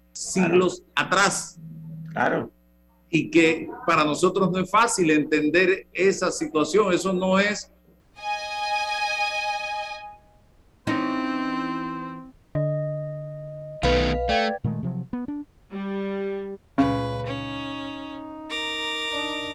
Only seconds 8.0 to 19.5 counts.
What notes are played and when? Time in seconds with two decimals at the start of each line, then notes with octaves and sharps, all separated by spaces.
8.19 D#5 G#5
10.87 E3 C4 C#4 D#4 C5
12.55 D3 D#5
13.83 B1 D#3 A3 B3 B4 F5
14.29 A3 D5 G5 G#6
14.64 A#2 D#3 G#3 A3
14.83 C3 F3 F#3
15.13 B3
15.28 D4
15.72 G3
16.78 C#2 A#2 C#3 B4
17.27 C#4 D#4
18.50 A#4 D6
19.10 D4 D#4